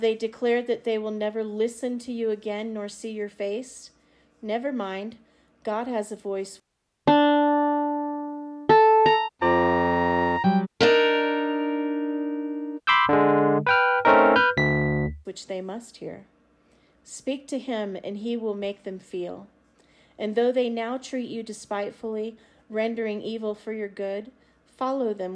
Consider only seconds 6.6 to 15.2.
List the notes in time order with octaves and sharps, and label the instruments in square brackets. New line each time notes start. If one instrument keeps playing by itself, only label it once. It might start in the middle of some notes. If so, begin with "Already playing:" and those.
[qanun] D4
A4
A#5
[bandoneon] F2 [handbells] F4 C5 D6 [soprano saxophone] A#5
[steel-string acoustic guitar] F#3 G3 [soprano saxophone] G5
[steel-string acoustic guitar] D4 D#4 A#4
[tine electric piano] B5 C6 D6 E6 G6
D3 G#3
B4 G5 F6
A3 C4 C#4 D#4 A#4
B4 F6 G6
D2 B6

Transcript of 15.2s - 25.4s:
which they must hear. Speak to him, and he will make them feel. And though they now treat you despitefully, rendering evil for your good, follow them